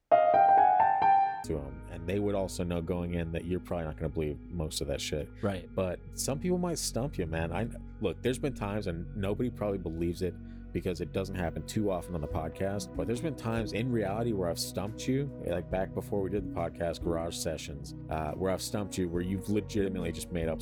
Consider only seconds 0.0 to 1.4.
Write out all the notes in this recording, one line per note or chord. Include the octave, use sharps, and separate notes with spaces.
D#5 F5
F5 G5
G5
F#5 G#5
G5 A5
G5 A5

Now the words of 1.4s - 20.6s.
to them. And they would also know going in that you're probably not going to believe most of that shit Right. but some people might stump you, man. I look, there's been times and nobody probably believes it, because it doesn't happen too often on the podcast. But there's been times in reality where I've stumped you, like back before we did the podcast garage sessions, uh, where I've stumped you, where you've legitimately just made up